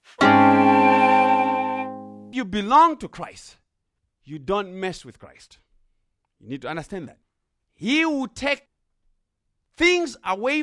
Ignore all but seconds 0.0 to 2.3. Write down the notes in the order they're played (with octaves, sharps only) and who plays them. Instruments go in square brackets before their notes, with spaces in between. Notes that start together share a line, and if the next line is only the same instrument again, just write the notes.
[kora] G#2 G#3 D5 [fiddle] C4 [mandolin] C#4 [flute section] G5 A5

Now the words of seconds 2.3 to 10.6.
you belong to Christ, you don't mess with Christ. You need to understand that. He will take things away